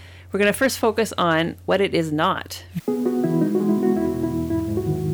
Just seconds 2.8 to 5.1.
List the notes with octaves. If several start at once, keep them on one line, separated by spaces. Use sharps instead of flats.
B3 G#4
B3 F#4
E3 E4
G#3 D#4
F#4
G#3
E4
B3
F#4
E2 E4
B2
E4
E2
G#2 E4
G#2
F#4
D#3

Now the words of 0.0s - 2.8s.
We're going to first focus on what it is not. Mm-hmm.